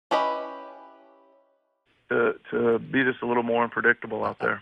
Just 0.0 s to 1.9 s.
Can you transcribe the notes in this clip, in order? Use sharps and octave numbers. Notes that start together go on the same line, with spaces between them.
C#4 E4 G4 B4 D#5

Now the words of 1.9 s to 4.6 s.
to to be just a little more unpredictable out there.